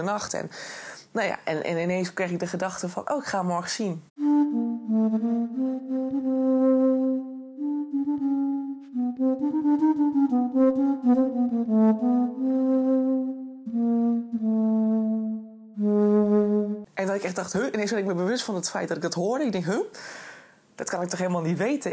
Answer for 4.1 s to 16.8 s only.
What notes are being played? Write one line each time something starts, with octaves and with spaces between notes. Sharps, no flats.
D4
A#3
A3
A3
A#3
C4
C4
C#4
C4
D4
C#4
D4
C#4
B3
C4
D4
D#4
D4
D#4
D4
C#4
B3
C4
C#4
B3
C4
B3
A#3
A3
B3
C4
A3
A#3
A#3
A3
G#3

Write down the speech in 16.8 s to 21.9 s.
En dat ik echt dacht, huh, ineens werd ik me bewust van het feit dat ik dat hoorde. Ik denk, huh, dat kan ik toch helemaal niet weten?